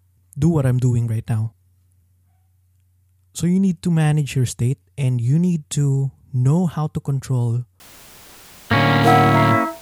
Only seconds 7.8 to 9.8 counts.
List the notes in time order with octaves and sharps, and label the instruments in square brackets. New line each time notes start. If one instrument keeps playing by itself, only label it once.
[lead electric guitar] A2 D3 [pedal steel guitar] A#3 C#4
[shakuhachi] E4 [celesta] A#4 F5 F#5
[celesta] E5 A#5 C7